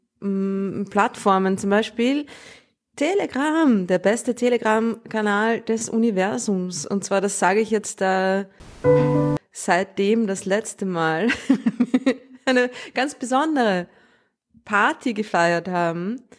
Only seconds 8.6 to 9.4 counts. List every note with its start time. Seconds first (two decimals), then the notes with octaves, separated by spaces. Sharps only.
8.84 D3 B4
8.98 B3
9.14 D4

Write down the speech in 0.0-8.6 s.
mm, Plattformen, zum Beispiel Telegram, der beste Telegram-Kanal des Universums. Und zwar, das sage ich jetzt da